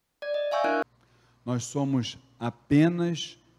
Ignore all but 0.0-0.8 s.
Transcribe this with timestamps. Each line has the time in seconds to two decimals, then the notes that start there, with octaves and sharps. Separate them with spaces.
0.22 D5 G#6
0.34 D#5
0.51 E5 F5 G#5 C#6 E6 G6
0.64 D4 E4 A#4 F6 F#6 G#6